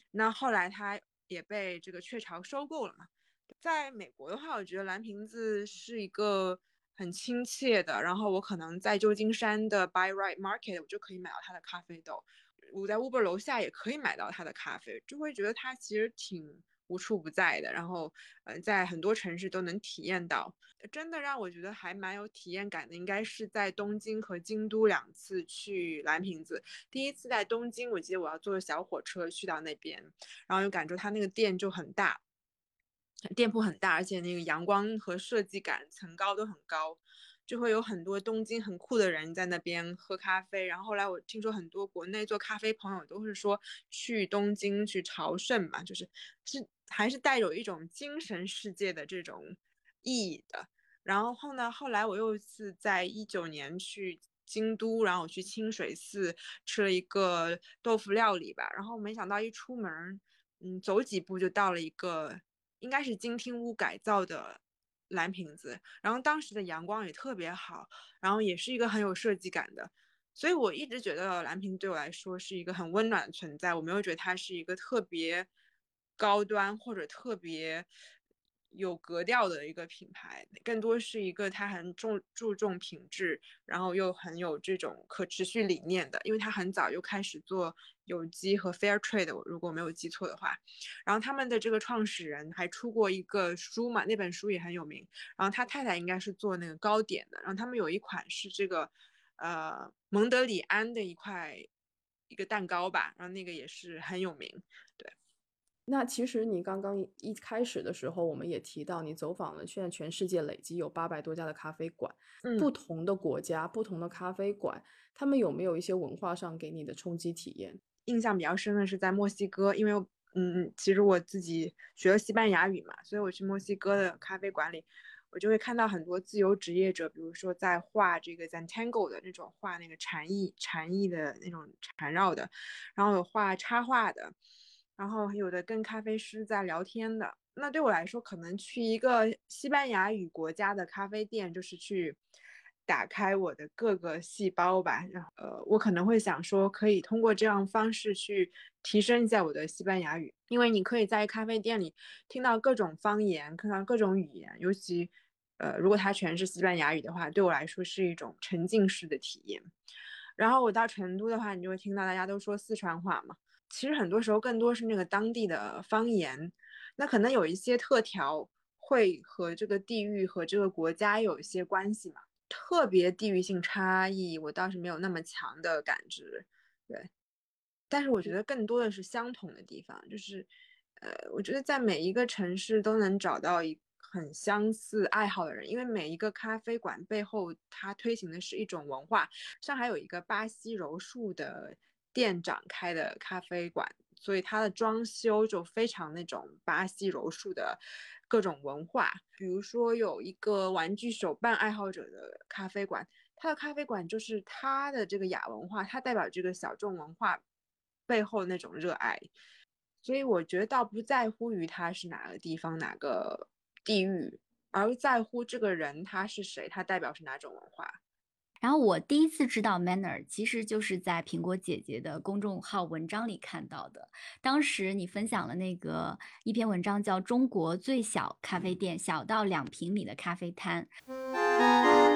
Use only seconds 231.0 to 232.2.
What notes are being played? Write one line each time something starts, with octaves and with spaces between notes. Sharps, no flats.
C4
F4 G#4 G5 A5
B3 G#5 A#5
D4 F4 G#4 A#5 C6